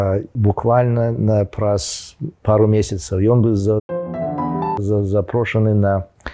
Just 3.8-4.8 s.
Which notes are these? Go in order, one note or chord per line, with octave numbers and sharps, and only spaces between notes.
F3 C5
E2
E5
D3
E2 B5
G3
A5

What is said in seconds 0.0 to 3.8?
буквально на праз пару месяцаў ён быў